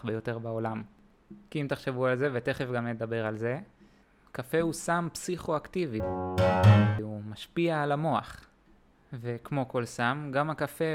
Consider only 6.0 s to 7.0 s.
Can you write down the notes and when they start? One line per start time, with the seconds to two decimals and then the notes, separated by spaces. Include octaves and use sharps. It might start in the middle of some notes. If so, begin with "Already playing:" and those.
Already playing: F#2
6.38 F#2
6.63 G#2